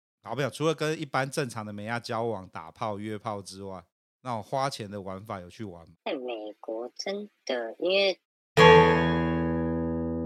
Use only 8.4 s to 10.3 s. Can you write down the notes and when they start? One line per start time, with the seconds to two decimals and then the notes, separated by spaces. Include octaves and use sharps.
8.57 E2 A4 B4 C#5 A5 C6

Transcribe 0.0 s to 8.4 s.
搞不了，除了跟一般正常的美亚交往、打炮、约炮之外，那种花钱的玩法有去玩吗？在美国真的，因为。